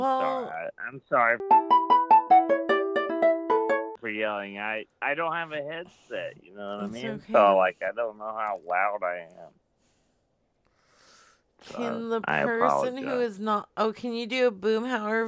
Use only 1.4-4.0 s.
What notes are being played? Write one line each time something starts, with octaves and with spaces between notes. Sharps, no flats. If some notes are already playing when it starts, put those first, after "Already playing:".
Already playing: G4
E4 A5
B5
B4 B5
A5
E4 F#5
C#5
G4 D5
D5
E4
E5
A4 B4
C#5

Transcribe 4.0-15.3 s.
for yelling. I I don't have a headset. You know what I mean? okay. So like I don't know how loud I am. can the person who is not. Oh, can you do a Boomhauer